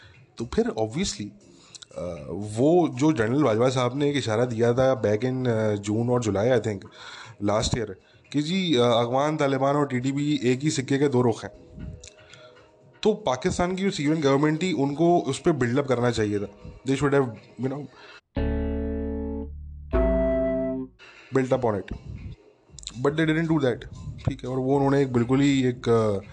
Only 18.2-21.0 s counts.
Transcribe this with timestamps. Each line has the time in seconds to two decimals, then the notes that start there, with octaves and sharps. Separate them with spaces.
18.37 D1 A3 C#4
19.93 A1 C3 F#3 E5